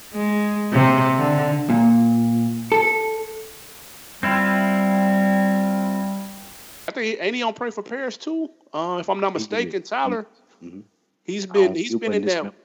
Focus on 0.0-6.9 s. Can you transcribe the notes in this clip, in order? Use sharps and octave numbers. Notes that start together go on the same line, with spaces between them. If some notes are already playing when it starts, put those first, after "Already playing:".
G#3
C3
D3
A#2
A4
G3 C4 E4 F4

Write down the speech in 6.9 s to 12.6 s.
I think he, ain't he on Pray for Paris too? Uh, if I'm not mistaken, Tyler. Mhm. He's I been he's been in that.